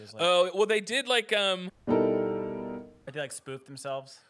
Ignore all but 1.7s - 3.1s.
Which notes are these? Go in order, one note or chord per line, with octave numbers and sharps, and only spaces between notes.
B2 G3 D#4 E4 A4 A#4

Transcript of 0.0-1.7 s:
was like Oh well, they did like um.